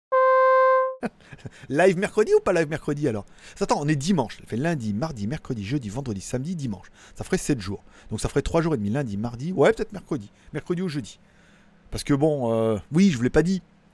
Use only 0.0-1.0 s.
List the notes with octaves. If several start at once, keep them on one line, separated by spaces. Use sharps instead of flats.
C5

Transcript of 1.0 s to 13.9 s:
live mercredi ou pas live mercredi alors? Attends, on est dimanche. Ça fait lundi, mardi, mercredi, jeudi, vendredi, samedi, dimanche. Ça ferait 7 jours. Donc ça ferait 3 jours et demi. Lundi, mardi, ouais, peut-être mercredi. Mercredi ou jeudi. Parce que bon, euh, oui, je vous l'ai pas dit.